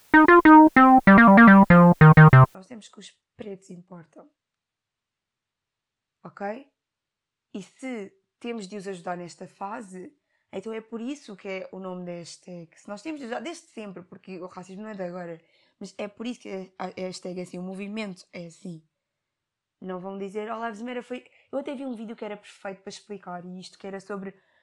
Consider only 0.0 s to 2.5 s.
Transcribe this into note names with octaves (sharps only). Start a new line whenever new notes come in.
D#4
F4
D#4
C4
G3
A#3
G3
A#3
G3
F3
D#3
D#3
C3